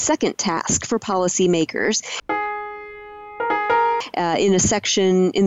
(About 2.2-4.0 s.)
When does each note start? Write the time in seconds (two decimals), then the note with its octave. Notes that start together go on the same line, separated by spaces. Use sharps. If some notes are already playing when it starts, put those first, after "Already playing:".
2.29 G#4
3.40 A#4
3.50 G#4
3.70 A#4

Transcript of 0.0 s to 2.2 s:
second task for policymakers